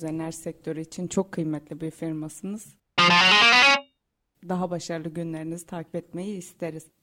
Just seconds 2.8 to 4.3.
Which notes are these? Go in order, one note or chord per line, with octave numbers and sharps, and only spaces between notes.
F3
F3
F#3
G#3
A#3
B3
C#4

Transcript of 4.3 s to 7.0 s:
Daha başarılı günlerinizi takip etmeyi isteriz.